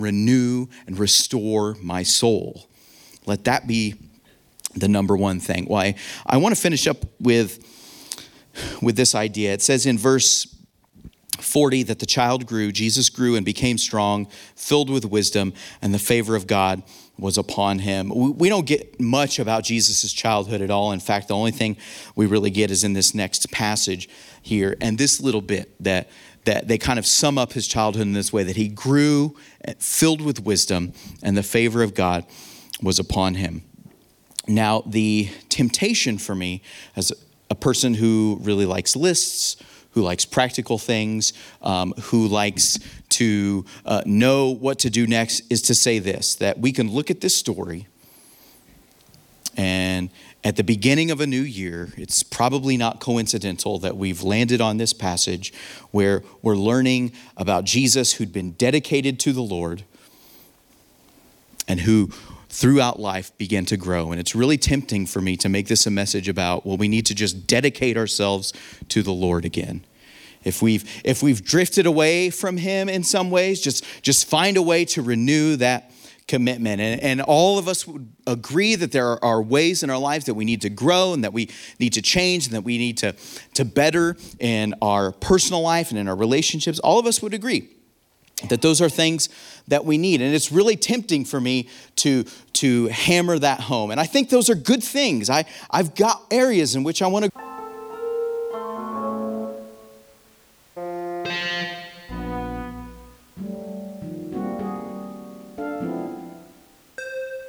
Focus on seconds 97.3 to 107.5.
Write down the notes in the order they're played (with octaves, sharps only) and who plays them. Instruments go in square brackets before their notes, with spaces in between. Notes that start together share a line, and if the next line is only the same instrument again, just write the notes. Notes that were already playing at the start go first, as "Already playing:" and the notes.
[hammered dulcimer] C4 A5
A4
A#4 A#5
A3 C6
B2
A2 C#3
[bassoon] F3
[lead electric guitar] C5 F5
[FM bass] A#1 [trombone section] B3
[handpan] F#3 G3 A3
D#3 F3
G3 A#3 C4 F#4
G3 F#4 G#4
D4 A4 F5
F3 G#3 B3 C4 E4
[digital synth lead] C5